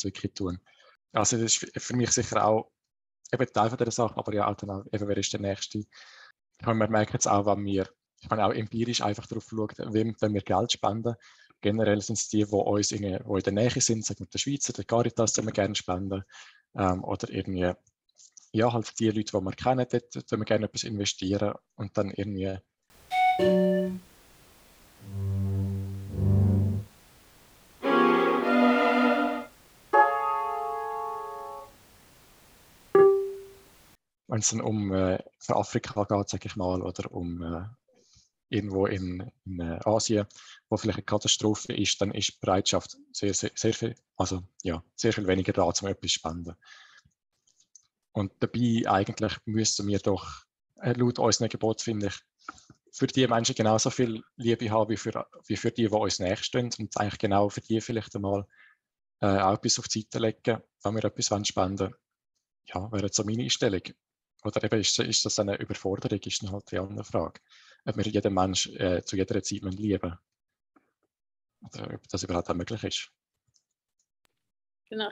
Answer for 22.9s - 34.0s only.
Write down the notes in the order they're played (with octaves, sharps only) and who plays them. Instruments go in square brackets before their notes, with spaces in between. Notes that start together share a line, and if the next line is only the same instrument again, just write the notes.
[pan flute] F#5
[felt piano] F#3 [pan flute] D5
[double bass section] G2
D2 G2
[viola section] F3 B3 C#4 G4 G#4 A#4
B3 D4 D#5 F5
[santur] G#4 A4 C#5 F5
[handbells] G4